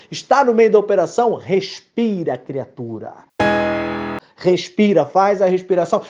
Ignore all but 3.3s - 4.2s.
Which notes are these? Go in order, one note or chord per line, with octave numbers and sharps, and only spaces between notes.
E1 E2 E3 G#3 G#5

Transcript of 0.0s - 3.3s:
Está no meio da operação? Respira, criatura.